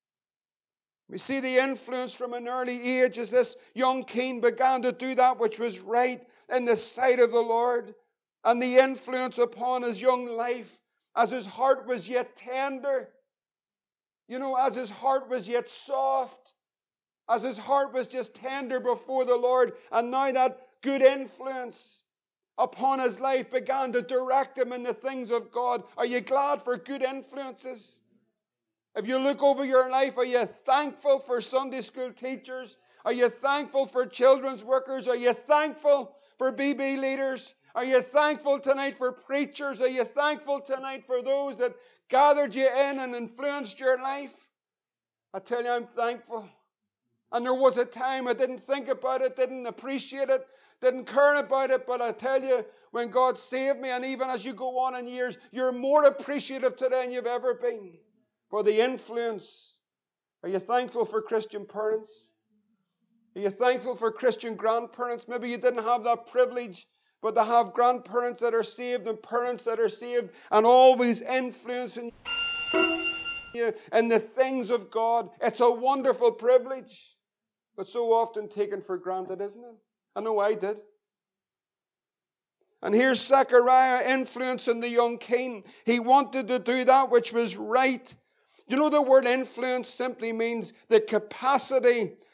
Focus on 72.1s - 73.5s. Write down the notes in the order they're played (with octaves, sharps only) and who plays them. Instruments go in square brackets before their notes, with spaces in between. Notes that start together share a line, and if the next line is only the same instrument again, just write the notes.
[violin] F6
[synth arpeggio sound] E4 F#4 E5 [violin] F6